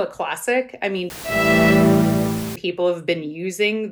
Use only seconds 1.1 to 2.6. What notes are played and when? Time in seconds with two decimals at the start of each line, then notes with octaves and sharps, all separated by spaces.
1.29 A1 A2 E3 G3 E5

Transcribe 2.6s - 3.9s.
people have been using